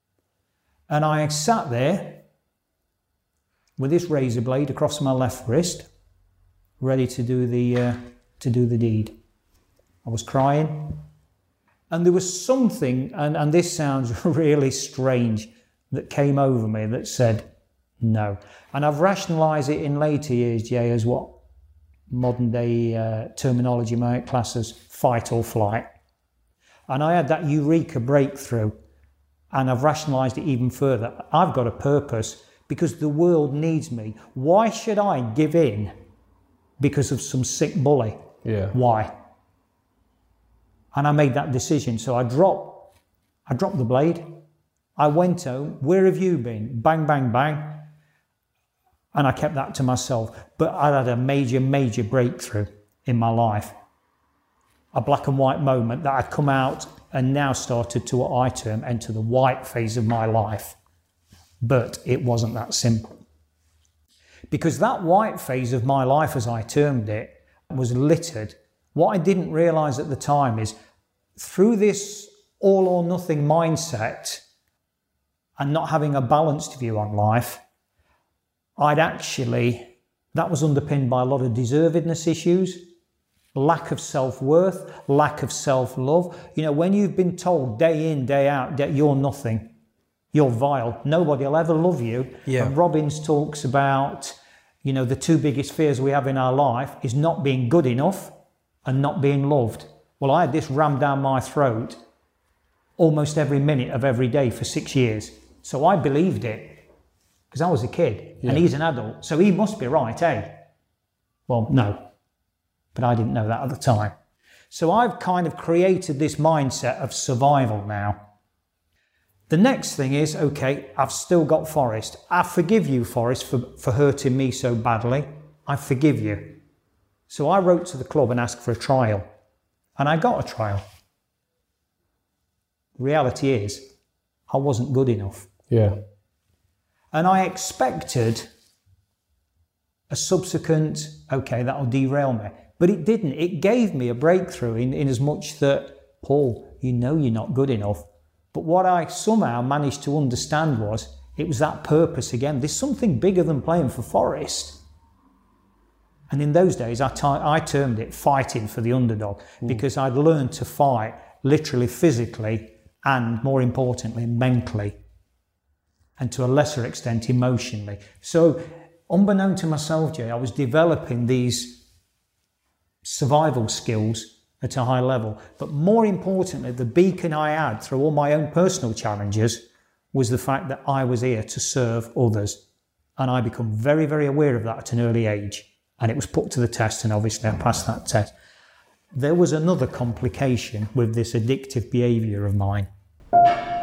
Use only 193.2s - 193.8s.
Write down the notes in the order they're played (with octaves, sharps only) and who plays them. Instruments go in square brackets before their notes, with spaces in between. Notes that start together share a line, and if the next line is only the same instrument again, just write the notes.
[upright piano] F5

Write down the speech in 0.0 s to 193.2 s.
And I sat there with this razor blade across my left wrist, ready to do the, uh, to do the deed. I was crying. And there was something, and, and this sounds really strange, that came over me that said, no. And I've rationalised it in later years, Jay, as what modern day uh, terminology might class as fight or flight. And I had that eureka breakthrough, and I've rationalized it even further. I've got a purpose because the world needs me. Why should I give in because of some sick bully? Yeah. Why? And I made that decision. So I dropped, I dropped the blade. I went home. Where have you been? Bang, bang, bang. And I kept that to myself. But I had a major, major breakthrough in my life. A black and white moment that I'd come out and now started to what I term enter the white phase of my life. But it wasn't that simple. Because that white phase of my life, as I termed it, was littered. What I didn't realize at the time is through this all or nothing mindset and not having a balanced view on life, I'd actually, that was underpinned by a lot of deservedness issues, lack of self worth, lack of self love. You know, when you've been told day in, day out that you're nothing, you're vile, nobody will ever love you. Yeah. And Robbins talks about, you know, the two biggest fears we have in our life is not being good enough and not being loved. Well, I had this rammed down my throat almost every minute of every day for six years. So I believed it because I was a kid yeah. and he's an adult, so he must be right, eh? Well, no. But I didn't know that at the time. So I've kind of created this mindset of survival now. The next thing is okay, I've still got Forest. I forgive you, Forest, for, for hurting me so badly. I forgive you. So I wrote to the club and asked for a trial. And I got a trial. Reality is, I wasn't good enough. Yeah. And I expected a subsequent, okay, that'll derail me. But it didn't. It gave me a breakthrough in, in as much that, Paul, you know you're not good enough. But what I somehow managed to understand was it was that purpose again. There's something bigger than playing for Forest. And in those days, I, t- I termed it fighting for the underdog mm. because I'd learned to fight literally physically and more importantly, mentally and to a lesser extent emotionally. So, unbeknown to myself, Jay, I was developing these survival skills at a high level. But more importantly, the beacon I had through all my own personal challenges was the fact that I was here to serve others. And I become very, very aware of that at an early age. And it was put to the test, and obviously I passed that test. There was another complication with this addictive behaviour of mine